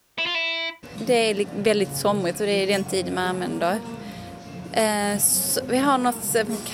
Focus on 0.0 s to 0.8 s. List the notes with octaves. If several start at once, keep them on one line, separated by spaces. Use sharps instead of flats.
E4
F4
E4